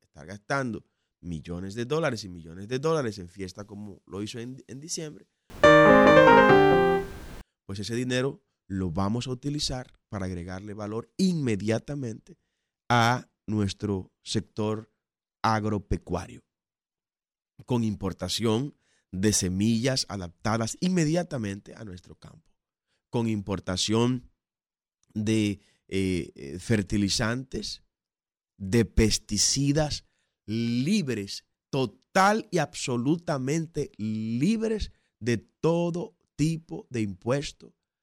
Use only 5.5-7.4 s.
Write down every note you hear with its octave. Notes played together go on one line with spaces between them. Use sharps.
D#3 D5
G#3 C4
D#3 D5
C5
G#3 C4 A#4
C5
D3 G4
F3 C4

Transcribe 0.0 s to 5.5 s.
gastando millones de dólares y millones de dólares en fiesta como lo hizo en, en diciembre,